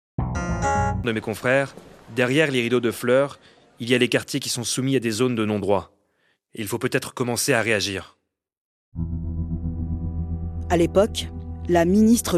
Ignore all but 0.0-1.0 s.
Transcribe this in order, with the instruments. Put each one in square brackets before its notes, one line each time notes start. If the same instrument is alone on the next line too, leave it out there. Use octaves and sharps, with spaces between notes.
[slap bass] E1 B1
[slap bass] B1 [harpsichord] F3
[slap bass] A1 F2
[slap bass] E2 [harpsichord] G#3 C#4
[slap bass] A#1 F#2 G3